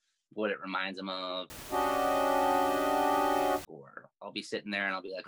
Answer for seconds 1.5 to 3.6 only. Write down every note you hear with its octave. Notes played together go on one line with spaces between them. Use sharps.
C#4 D4 F#4 G4 D#5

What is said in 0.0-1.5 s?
what it reminds them of,